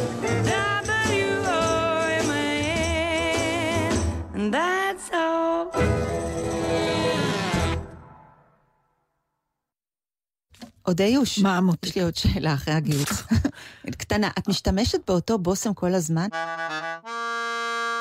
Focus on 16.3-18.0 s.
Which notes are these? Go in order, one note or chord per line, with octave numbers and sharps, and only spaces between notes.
E3
E3
E3
D#3
E3
A#3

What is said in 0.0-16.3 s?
עוד איוש. מה, מוטי? יש לי עוד שאלה אחרי הגיוץ. קטנה, את משתמשת באותו בושם כל הזמן?